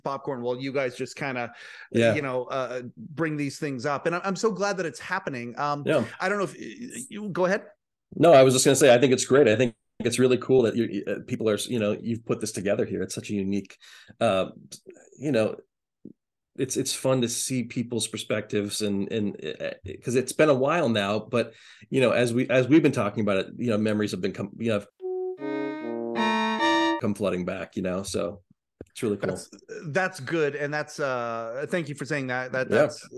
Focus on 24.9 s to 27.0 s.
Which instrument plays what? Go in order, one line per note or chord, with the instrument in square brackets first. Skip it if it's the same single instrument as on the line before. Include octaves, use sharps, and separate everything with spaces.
[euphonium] F#4
[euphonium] C#3 [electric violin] D#4
[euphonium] A#2
[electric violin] A3 A#5
[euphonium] E4 [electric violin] D5 A#5